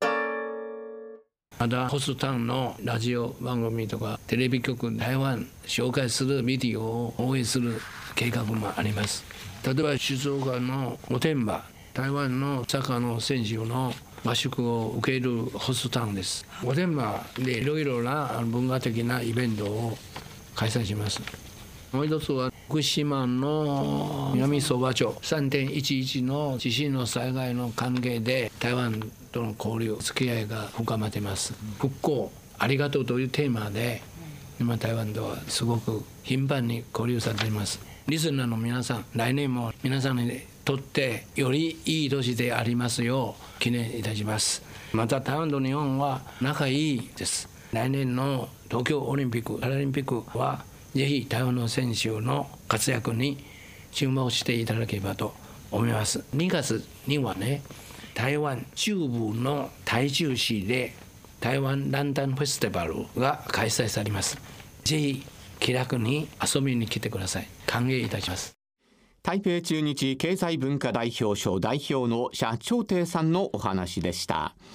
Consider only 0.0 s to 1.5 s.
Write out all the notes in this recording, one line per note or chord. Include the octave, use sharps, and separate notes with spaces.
A#3 C#4 A4 D5